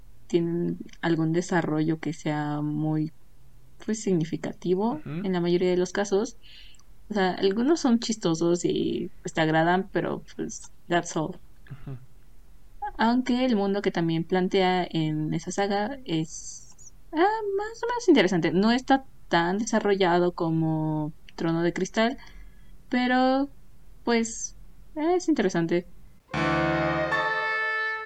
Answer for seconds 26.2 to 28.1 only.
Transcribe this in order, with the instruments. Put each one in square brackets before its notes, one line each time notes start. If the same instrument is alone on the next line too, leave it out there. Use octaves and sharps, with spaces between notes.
[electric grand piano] D2 E3 [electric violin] C5 D#5
[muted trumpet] A4 [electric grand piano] A5 C#6 A6